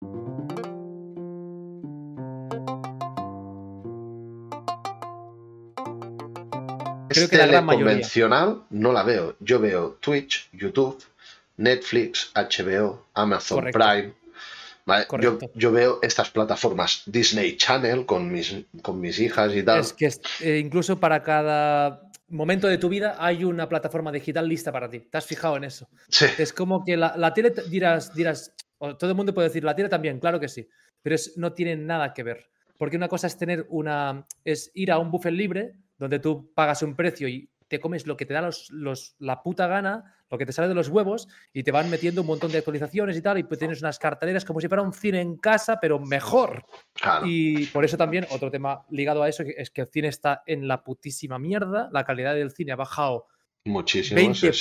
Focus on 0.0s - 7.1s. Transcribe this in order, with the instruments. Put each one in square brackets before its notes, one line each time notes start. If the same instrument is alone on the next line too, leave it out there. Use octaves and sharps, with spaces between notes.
[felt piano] G2
A#2
C3
D3
[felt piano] F3 [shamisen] G3
[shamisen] A#3
G3
[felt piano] F3
D3
C3
[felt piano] C3 [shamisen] A#3
[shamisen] C4
G4
F4
[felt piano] G2 [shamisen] F4
[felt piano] A#2
[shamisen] D4
F4
G4
F4
C4
[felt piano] A#2 [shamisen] D4
[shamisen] G3
D3
F3
[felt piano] C3 [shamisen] D4
[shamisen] G4
D4
F4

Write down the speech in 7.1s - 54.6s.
es tele convencional, no la veo. Yo veo Twitch, YouTube, Netflix, HBO, Amazon Prime. Yo, veo estas plataformas, Disney Channel con mis, con mis hijas y tal. Es que eh, incluso para cada momento de tu vida hay una plataforma digital lista para ti. ¿Te has fijado en eso? Sí. Es como que la, la tele dirás, dirás, todo el mundo puede decir, la tele también, claro que sí, pero no tiene nada que ver. Porque una cosa es tener una. es ir a un buffet libre donde tú pagas un precio y te comes lo que te da los, los, la puta gana, lo que te sale de los huevos, y te van metiendo un montón de actualizaciones y tal, y pues tienes unas carteleras como si fuera un cine en casa, pero mejor. Y por eso también, otro tema ligado a eso, es que el cine está en la putísima mierda, la calidad del cine ha bajado muchísimo. 20